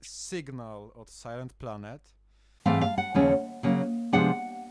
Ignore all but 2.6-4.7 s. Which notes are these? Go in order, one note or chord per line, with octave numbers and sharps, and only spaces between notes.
G#2 E3 A3 C4 F5
F5
F#5
D#2 C#3 F3 A3 C#4
C#3 F#3 A#3 C#4
C3 F3 G#3 B3 D4 F#5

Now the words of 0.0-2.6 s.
Signal od Silent Planet.